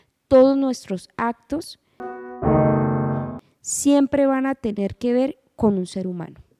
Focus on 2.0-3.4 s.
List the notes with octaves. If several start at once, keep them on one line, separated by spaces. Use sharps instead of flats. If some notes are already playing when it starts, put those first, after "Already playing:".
Already playing: B3 F#4
F#1 E2 D#3 A3 D#4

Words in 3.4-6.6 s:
siempre van a tener que ver con un ser humano.